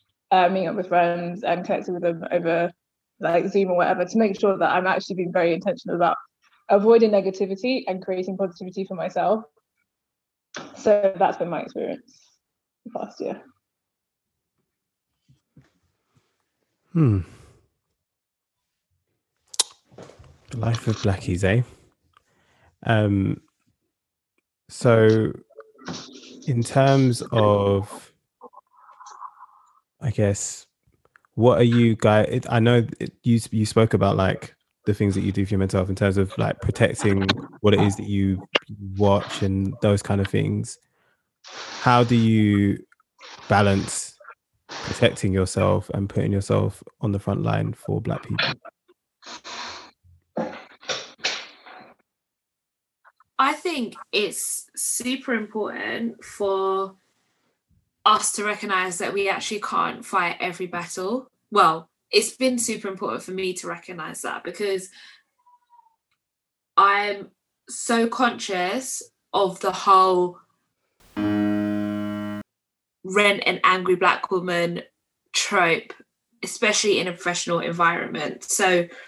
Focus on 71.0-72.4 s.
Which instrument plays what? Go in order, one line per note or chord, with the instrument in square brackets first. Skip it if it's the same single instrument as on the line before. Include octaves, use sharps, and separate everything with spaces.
[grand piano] G#2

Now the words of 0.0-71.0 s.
uh, meeting up with friends and connecting with them over like Zoom or whatever to make sure that I'm actually being very intentional about avoiding negativity and creating positivity for myself. So that's been my experience the past year. Hmm. Life of Blackies, eh? Um. So, in terms of, I guess, what are you guys i know it, you you spoke about like the things that you do for your mental health in terms of like protecting what it is that you watch and those kind of things. How do you balance protecting yourself and putting yourself on the front line for black people i think it's super important for us to recognize that we actually can't fight every battle. Well, it's been super important for me to recognize that because I'm so conscious of the whole